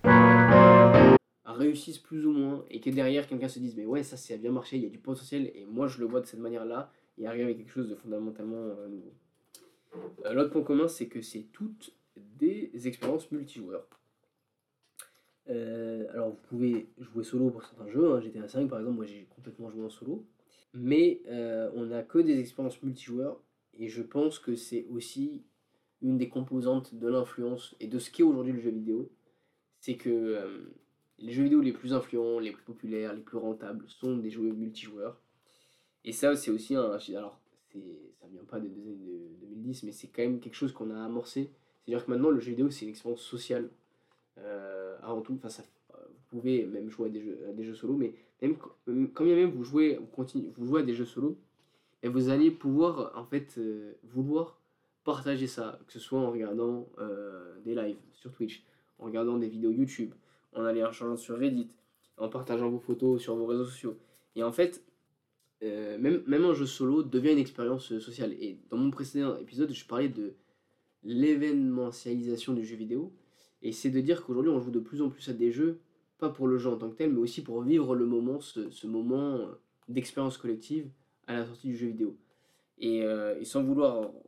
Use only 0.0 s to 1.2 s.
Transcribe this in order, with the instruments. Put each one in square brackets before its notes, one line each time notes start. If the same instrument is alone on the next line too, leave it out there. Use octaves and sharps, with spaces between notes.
[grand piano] A#2 F#3 A#3 [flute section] B4 C#5
[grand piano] A#2 F#3 A#3 [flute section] C5 D5
[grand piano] C3 F3 A#3 D#4 [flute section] C#5 D#5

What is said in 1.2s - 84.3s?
réussisse plus ou moins, et que derrière quelqu'un se dise mais ouais ça, ça a bien marché, il y a du potentiel, et moi je le vois de cette manière-là, et arrive avec quelque chose de fondamentalement euh, nouveau. Euh, l'autre point commun, c'est que c'est toutes des expériences multijoueurs. alors vous pouvez jouer solo pour certains jeux, hein, GTA 5 par exemple, moi j'ai complètement joué en solo, mais on n'a que des expériences multijoueurs, et je pense que c'est aussi une des composantes de l'influence et de ce qu'est aujourd'hui le jeu vidéo, c'est que euh, les jeux vidéo les plus influents, les plus populaires, les plus rentables sont des jeux multijoueurs. Et ça, c'est aussi un. Alors, ça vient pas des années 2010, mais c'est quand même quelque chose qu'on a amorcé. C'est-à-dire que maintenant, le jeu vidéo, c'est une expérience sociale euh, avant tout. Ça, vous pouvez même jouer à des jeux, à des jeux solo, mais même quand bien même vous jouez, vous, continuez, vous jouez à des jeux solo, et vous allez pouvoir en fait euh, vouloir partager ça, que ce soit en regardant euh, des lives sur Twitch, en regardant des vidéos YouTube, en allant changeant sur Reddit, en partageant vos photos sur vos réseaux sociaux. Et en fait, euh, même, même un jeu solo devient une expérience sociale. Et dans mon précédent épisode, je parlais de l'événementialisation du jeu vidéo. Et c'est de dire qu'aujourd'hui, on joue de plus en plus à des jeux, pas pour le jeu en tant que tel, mais aussi pour vivre le moment, ce, moment d'expérience collective à la sortie du jeu vidéo. Et, euh, sans vouloir